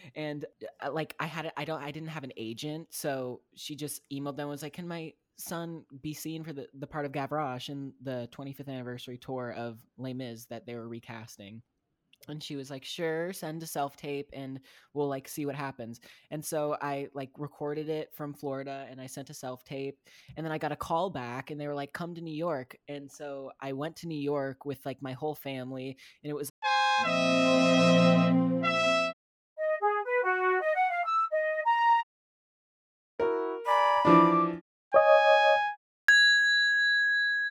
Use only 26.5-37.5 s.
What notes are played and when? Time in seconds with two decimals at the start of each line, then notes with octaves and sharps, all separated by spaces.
26.62 C5 G#5
27.02 A#2 F3 C4 D#5 E5
28.60 E5
29.58 D#5
29.80 G#4
30.05 B4
30.23 F#4
30.61 D#5
30.75 F#5
30.90 F5
31.04 E6
31.32 D#5
31.64 A#5
33.20 E4 F#4 A#4
33.66 D5 G#5 A#5 B5
34.05 E3 F3 D4 D6
34.94 C#5 D#5 G#5
36.08 G#6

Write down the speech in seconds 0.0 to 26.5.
And uh, like I had I don't I didn't have an agent, so she just emailed them and was like, "Can my son be seen for the the part of Gavroche in the 25th anniversary tour of Les Mis that they were recasting?" And she was like sure send a self tape and we'll like see what happens. And so i like recorded it from florida and i sent a self tape and then i got a call back and they were like come to new york. And so i went to new york with like my whole family and it was